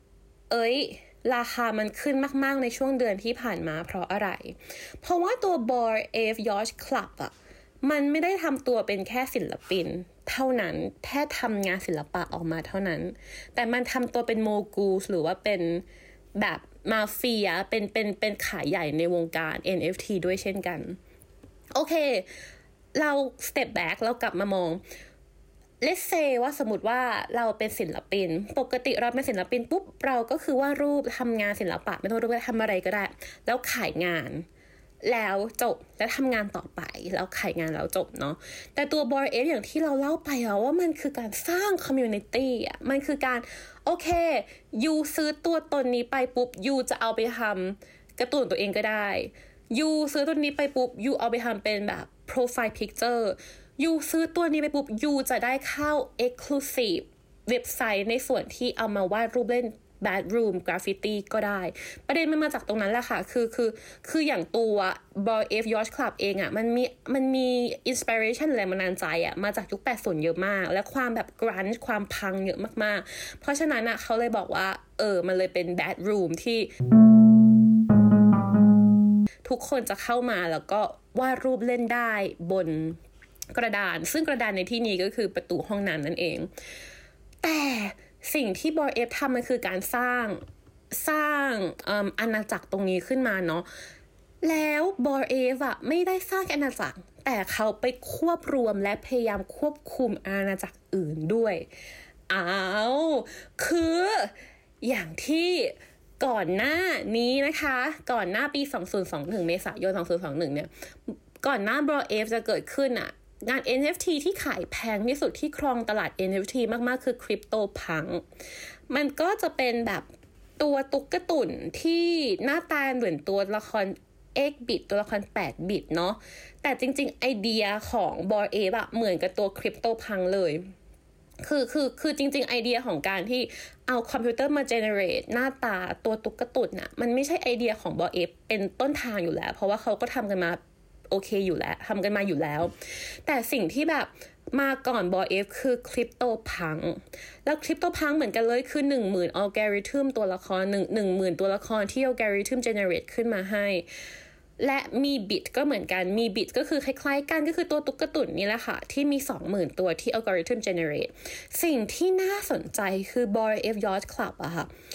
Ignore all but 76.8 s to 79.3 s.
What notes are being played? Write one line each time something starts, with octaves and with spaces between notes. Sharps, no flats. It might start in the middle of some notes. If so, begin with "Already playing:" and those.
Already playing: B2
A3
A2 G#3
G#3
G3
G#3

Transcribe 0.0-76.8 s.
เอ้ยราคามันขึ้นมากๆในช่วงเดือนที่ผ่านมาเพราะอะไร เพราะว่าตัว b o r F Yacht Club อะ มันไม่ได้ทำตัวเป็นแค่ศิลปินเท่านั้นแค่ทำงานศิลปะออกมาเท่านั้นแต่มันทำตัวเป็นโมกูสหรือว่าเป็นแบบ มาเฟียเป็นเป็นเป็นขายใหญ่ในวงการ NFT ด้วยเช่นกัน โอเคเรา step back เรากลับมามอง let's say ว่าสมมติว่าเราเป็นศิลปินปกติเราเป็นศิลปินปุ๊บเราก็คือว่ารูปทำงานศิลปะไม่ต้องรูปทำอะไรก็ได้แล้วขายงานแล้วจบแล้วทำงานต่อไปแล้วขายงานแล้วจบเนาะ แต่ตัวบอยเอฟอย่างที่เราเล่าไปอะว่ามันคือการสร้าง community อะมันคือการ โอเค you ซื้อตัวตนนี้ไปปุ๊บ you จะเอาไปทำกระตุ้นตัวเองก็ได้ you ซื้อตัวนี้ไปปุ๊บ you เอาไปทำเป็นแบบ profile picture you ซื้อตัวนี้ไปปุ๊บ you จะได้เข้า exclusive เว็บไซต์ในส่วนที่เอามาวาดรูปเล่น bathroom graffiti ก็ได้ ประเด็นมันมาจากตรงนั้นแหละค่ะ คือคือคืออย่างตัว Bored Ape Yacht Club เองอะ่ะ มันมีมันมี inspiration แรงบันดาลใจอะ่ะ มาจากยุค80เยอะมาก และความแบบ g r u n g ความพังเยอะมากๆ เพราะฉะนั้นอะ่ะเขาเลยบอกว่า เออ มันเลยเป็น bedroom ที่